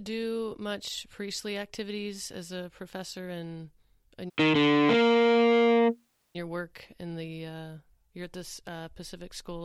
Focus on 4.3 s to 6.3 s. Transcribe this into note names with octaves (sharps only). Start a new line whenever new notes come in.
D#3
D3
A#3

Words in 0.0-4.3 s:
do much priestly activities as a professor in in